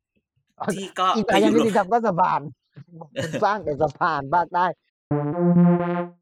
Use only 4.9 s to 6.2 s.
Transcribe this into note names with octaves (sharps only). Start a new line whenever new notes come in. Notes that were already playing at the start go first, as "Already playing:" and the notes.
D3
F3
F3
F3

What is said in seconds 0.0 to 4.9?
ที่ก็อีกไปแต่อยังยู่ยุติธรรมก็สะพานมันสร้างแต่สะพานภาคใต้